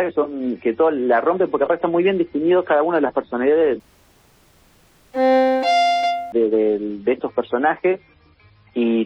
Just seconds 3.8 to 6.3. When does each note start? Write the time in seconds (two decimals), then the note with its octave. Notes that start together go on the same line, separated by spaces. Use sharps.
5.16 C4
5.64 F5